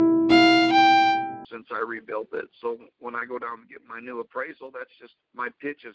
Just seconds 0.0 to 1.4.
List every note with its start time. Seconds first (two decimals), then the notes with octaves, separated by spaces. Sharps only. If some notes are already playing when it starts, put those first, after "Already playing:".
Already playing: E4
0.30 E4 F5
0.71 G5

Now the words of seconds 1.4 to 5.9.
since I rebuilt it. So when I go down and get my new appraisal, that's just my pitch is